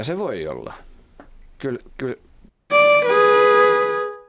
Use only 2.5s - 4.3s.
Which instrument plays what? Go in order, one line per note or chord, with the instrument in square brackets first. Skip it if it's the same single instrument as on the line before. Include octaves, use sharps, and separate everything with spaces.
[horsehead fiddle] D5
G#4 B4